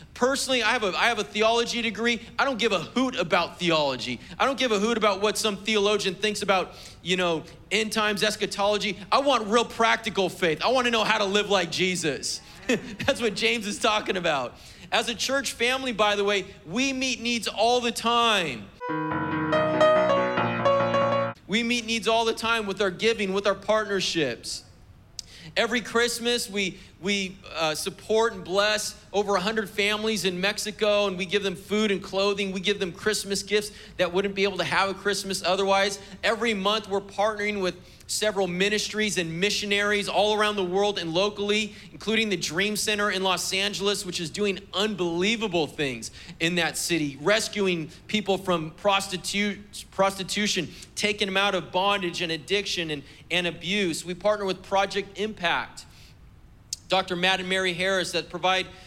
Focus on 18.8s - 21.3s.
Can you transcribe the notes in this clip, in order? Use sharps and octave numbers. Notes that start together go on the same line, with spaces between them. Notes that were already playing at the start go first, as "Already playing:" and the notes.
Already playing: B4
D#3
F#1
D#3
B1 D#5
B2
D#5
B1
C#5
B2
A#1
A#1
C#5
A#1
C#5
A#1
C#5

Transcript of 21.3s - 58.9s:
We meet needs all the time with our giving, with our partnerships. Every Christmas, we, we uh, support and bless over 100 families in Mexico, and we give them food and clothing. We give them Christmas gifts that wouldn't be able to have a Christmas otherwise. Every month, we're partnering with several ministries and missionaries all around the world and locally, including the Dream Center in Los Angeles, which is doing unbelievable things in that city, rescuing people from prostitu- prostitution, taking them out of bondage and addiction and, and abuse. We partner with Project Impact, Dr. Matt and Mary Harris, that provide